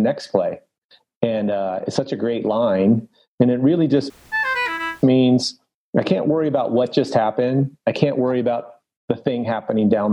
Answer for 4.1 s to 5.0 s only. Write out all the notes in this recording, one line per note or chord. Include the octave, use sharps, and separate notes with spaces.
A5
C5
B4
E4
E4